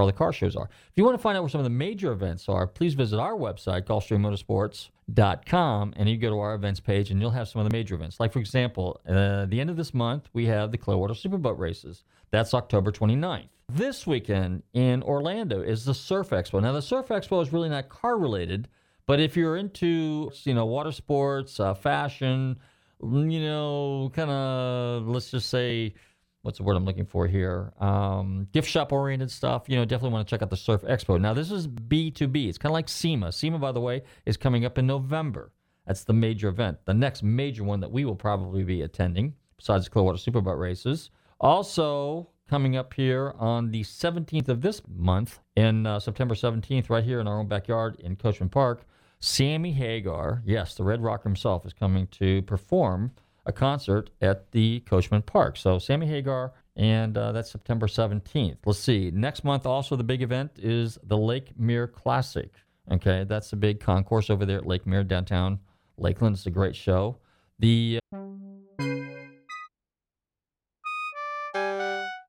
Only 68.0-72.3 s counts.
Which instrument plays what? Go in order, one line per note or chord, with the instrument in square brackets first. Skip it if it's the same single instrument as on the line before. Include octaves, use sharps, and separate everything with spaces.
[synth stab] G3
C#3 C#4 B4 G6 C7 D#7
D#6 B6
[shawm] D#6
D5
[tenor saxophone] G3 [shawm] G#5
[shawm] F#5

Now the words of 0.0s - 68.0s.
all the car shows are. If you want to find out where some of the major events are, please visit our website, GulfstreamMotorsports.com, and you go to our events page and you'll have some of the major events. Like, for example, uh, the end of this month, we have the Clearwater Superboat races. That's October 29th. This weekend in Orlando is the Surf Expo. Now, the Surf Expo is really not car related, but if you're into, you know, water sports, uh, fashion, you know, kind of, let's just say, what's the word I'm looking for here? Um, gift shop oriented stuff. You know, definitely want to check out the Surf Expo. Now, this is B2B. It's kind of like SEMA. SEMA, by the way, is coming up in November. That's the major event. The next major one that we will probably be attending, besides the Clearwater Superboat races. Also, coming up here on the 17th of this month, in uh, September 17th, right here in our own backyard in Coachman Park, Sammy Hagar, yes, the Red Rocker himself, is coming to perform a concert at the Coachman Park. So Sammy Hagar, and uh, that's September 17th. Let's see. Next month, also the big event is the Lake Mirror Classic. Okay, that's the big concourse over there at Lake Mirror, downtown Lakeland. It's a great show. The